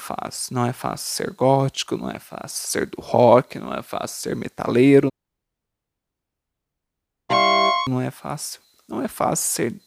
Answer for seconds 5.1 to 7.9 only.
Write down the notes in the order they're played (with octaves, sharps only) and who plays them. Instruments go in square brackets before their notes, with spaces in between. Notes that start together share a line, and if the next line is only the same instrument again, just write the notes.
[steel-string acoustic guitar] G3 E4 [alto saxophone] F5 [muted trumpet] C6 [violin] C#6